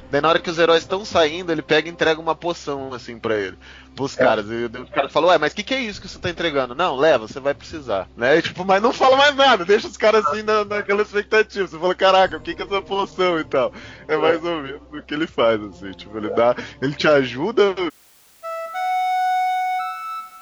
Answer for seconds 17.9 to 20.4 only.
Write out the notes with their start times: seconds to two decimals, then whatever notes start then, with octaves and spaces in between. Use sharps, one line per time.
18.43 E5
18.74 F#5
19.79 E6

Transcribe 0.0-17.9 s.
Daí na hora que os heróis estão saindo, ele pega e entrega uma poção assim pra ele pros é. caras. E o cara falou, ué, mas o que, que é isso que você tá entregando? Não, leva, você vai precisar. Né? E, tipo, mas não fala mais nada, deixa os caras assim na, naquela expectativa. Você fala, caraca, o que, que é essa poção e tal. É mais ou menos o que ele faz, assim, tipo, ele dá. Ele te ajuda,